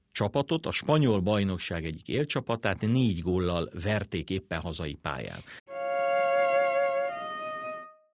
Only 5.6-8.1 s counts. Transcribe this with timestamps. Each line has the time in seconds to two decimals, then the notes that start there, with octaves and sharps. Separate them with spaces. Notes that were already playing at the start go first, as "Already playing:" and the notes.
5.72 C#5 F5
7.12 D#5